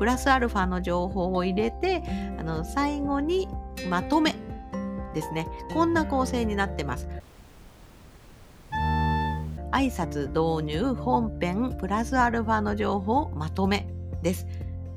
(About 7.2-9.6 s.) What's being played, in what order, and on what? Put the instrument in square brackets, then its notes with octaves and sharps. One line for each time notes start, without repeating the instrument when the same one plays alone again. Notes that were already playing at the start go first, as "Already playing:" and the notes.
[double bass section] D#2 [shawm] A5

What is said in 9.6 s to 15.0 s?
挨拶、導入、本編、プラスアルファの情報、まとめです。